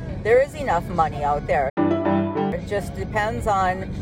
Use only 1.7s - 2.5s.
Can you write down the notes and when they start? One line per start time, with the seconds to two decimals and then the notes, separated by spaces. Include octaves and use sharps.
1.77 G2 E3 G3 D4
1.91 E4
2.05 G2 E3 G3 E4
2.35 D3 G3